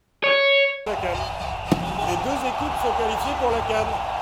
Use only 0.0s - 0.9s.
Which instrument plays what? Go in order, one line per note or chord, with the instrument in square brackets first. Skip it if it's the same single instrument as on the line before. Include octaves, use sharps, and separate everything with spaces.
[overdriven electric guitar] C#5